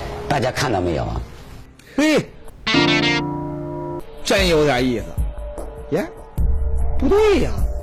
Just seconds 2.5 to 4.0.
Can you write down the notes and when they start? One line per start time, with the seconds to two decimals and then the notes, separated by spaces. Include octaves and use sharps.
2.68 A3
2.73 F2 D3 F3 A#3
2.88 A3
3.03 A#3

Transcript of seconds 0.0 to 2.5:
大家看到没有啊？嘿，